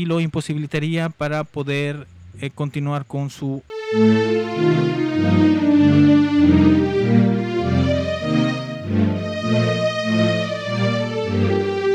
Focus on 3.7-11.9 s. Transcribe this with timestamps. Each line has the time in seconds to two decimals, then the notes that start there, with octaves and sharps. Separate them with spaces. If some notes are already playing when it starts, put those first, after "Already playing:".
Already playing: A4
3.91 A2 A3
4.22 F4
4.52 C3 D#3 A3
4.83 D#4
5.13 G2 F3 A#3
5.43 D4
5.74 G2 D3 A3
6.35 F2 C3 G3 A#3 D#4
6.66 G4
6.96 A#2 G3 A#3
7.26 F4
7.57 F2 C3 G3 D5
7.87 D#5
8.18 C3 D#3 A#3 D#5
8.79 G2 F3 A3
9.10 D#5
9.40 A#2 F3 A3
10.01 A2 F3 A3
10.32 D5
10.62 A#2 G3 A#3
10.92 A4
11.23 G2 F3 A#3 G4
11.54 G4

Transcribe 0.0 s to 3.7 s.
lo imposibilitaría para poder continuar con su